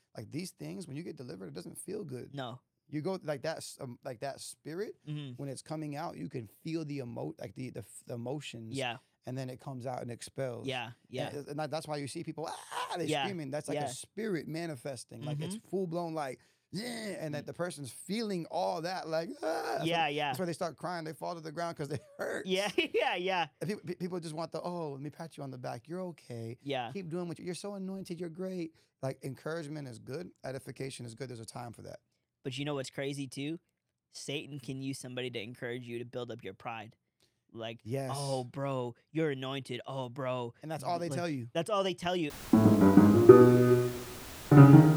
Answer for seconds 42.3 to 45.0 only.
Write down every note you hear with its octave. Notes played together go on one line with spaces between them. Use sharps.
A2
G#2
G2
G#2
A#2
B2
D3
C#3
D#3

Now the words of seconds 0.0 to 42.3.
Like these things, when you get delivered, it doesn't feel good. No. You go like that, um, like that spirit hmm when it's coming out. You can feel the emo, like the the, the emotions. Yeah. And then it comes out and expels. Yeah. Yeah. And, and that's why you see people ah, they Yeah, screaming. That's like yeah. a spirit manifesting. Like it's Mm-hmm. full blown. Like yeah, and that the person's feeling all that. Like ah. Yeah. Yeah. That's why they start crying. They fall to the ground because they hurt. Yeah. Yeah. Yeah. People, people just want the oh, let me pat you on the back. You're okay. Yeah. Keep doing what you, you're so anointed. You're great. Like encouragement is good. Edification is good. There's a time for that. But you know what's crazy too? Satan can use somebody to encourage you to build up your pride. Like, oh, Yes. oh, bro, you're anointed. Oh, bro. And that's all they Like, tell you. That's all they tell you.